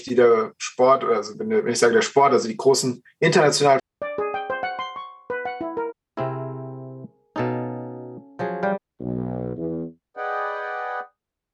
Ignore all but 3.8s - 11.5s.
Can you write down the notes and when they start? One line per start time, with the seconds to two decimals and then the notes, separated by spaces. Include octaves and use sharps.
4.02 D5
4.18 G#4
4.34 G5
4.50 C5
4.63 F#5
4.79 C6
4.96 C#6
5.30 B4
5.45 F#5
5.61 E4
5.77 A#4
6.17 C3 C4 E4 G#4 A#4
7.36 B2 C#4 D#4 A4 F5
8.39 F3 F#3 G#4
8.63 G3 F5 G5
9.00 B1
9.57 E2
10.17 G#4 B4 D5 D#5 F#5 G5